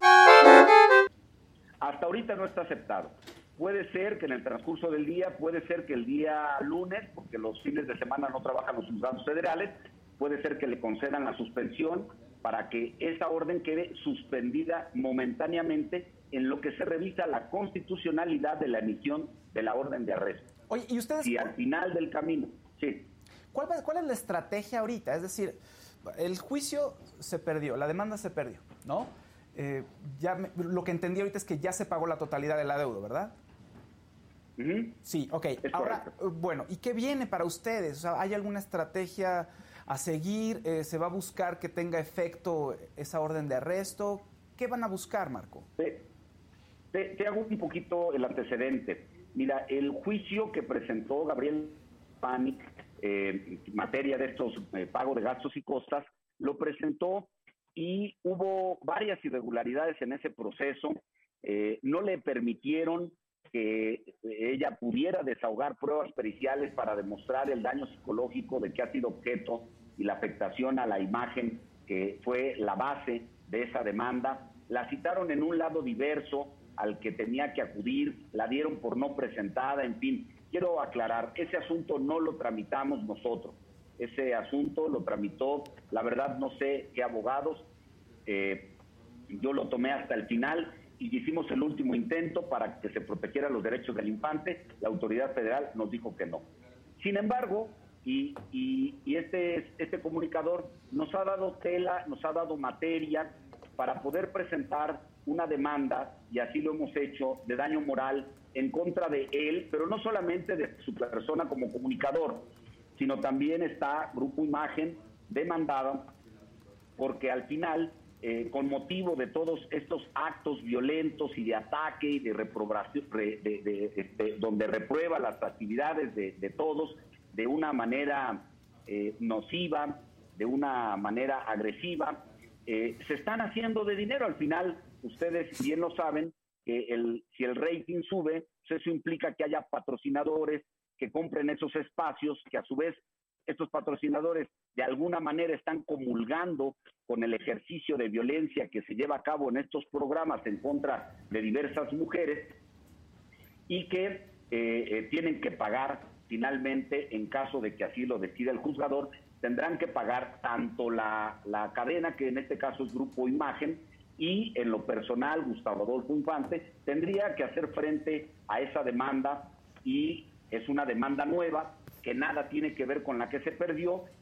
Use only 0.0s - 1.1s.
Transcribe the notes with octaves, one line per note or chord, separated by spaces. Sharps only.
F#4 G5 G#5 C#6
A4 C5 D5 F5 C6 E6
C#4 D4 F4 F#4 A4 C5
G#4 A4
G4 C5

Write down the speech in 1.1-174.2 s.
hasta ahorita no está aceptado. Puede ser que en el transcurso del día, puede ser que el día lunes, porque los fines de semana no trabajan los juzgados federales, puede ser que le concedan la suspensión para que esa orden quede suspendida momentáneamente en lo que se revisa la constitucionalidad de la emisión de la orden de arresto. Oye, ¿y ustedes Y al final del camino, sí. ¿Cuál, cuál es la estrategia ahorita? Es decir, el juicio se perdió, la demanda se perdió, ¿no? Eh, ya me- lo que entendí ahorita es que ya se pagó la totalidad del adeudo, ¿verdad? Sí, ok. Es Ahora, correcto. eh, bueno, ¿y qué viene para ustedes? O sea, ¿hay alguna estrategia a seguir? Eh, ¿Se va a buscar que tenga efecto esa orden de arresto? ¿Qué van a buscar, Marco? Te, te- te hago un poquito el antecedente. Mira, el juicio que presentó Gabriel Panic eh, materia de estos eh, pagos de gastos y costas, lo presentó y hubo varias irregularidades en ese proceso. Eh, no le permitieron que ella pudiera desahogar pruebas periciales para demostrar el daño psicológico de que ha sido objeto y la afectación a la imagen que fue la base de esa demanda. La citaron en un lado diverso al que tenía que acudir, la dieron por no presentada, en fin. Quiero aclarar, ese asunto no lo tramitamos nosotros, ese asunto lo tramitó, la verdad no sé qué abogados, eh, yo lo tomé hasta el final y hicimos el último intento para que se protegieran los derechos del infante, la autoridad federal nos dijo que no. Sin embargo, y, y, este, este comunicador nos ha dado tela, nos ha dado materia para poder presentar una demanda, y así lo hemos hecho, de daño moral en contra de él, pero no solamente de su persona como comunicador, sino también está Grupo Imagen demandado porque al final, eh, con motivo de todos estos actos violentos y de ataque y de reprobación, de, donde reprueba las actividades de, todos de una manera eh, nociva, de una manera agresiva, eh, se están haciendo de dinero. Al final, ustedes bien lo saben, que el, si el rating sube, pues eso implica que haya patrocinadores que compren esos espacios, que a su vez estos patrocinadores de alguna manera están comulgando con el ejercicio de violencia que se lleva a cabo en estos programas en contra de diversas mujeres y que eh, eh, tienen que pagar finalmente, en caso de que así lo decida el juzgador, tendrán que pagar tanto la, la cadena, que en este caso es Grupo Imagen, y en lo personal, Gustavo Adolfo Infante, tendría que hacer frente a esa demanda y es una demanda nueva que nada tiene que ver con la que se perdió